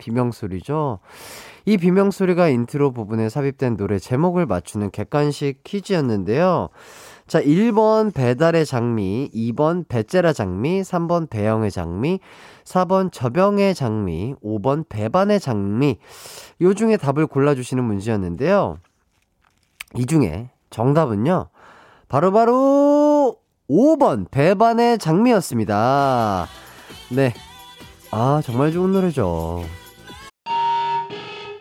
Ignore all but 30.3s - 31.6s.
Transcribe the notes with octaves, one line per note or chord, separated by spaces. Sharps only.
G4 A#5
G#4 A4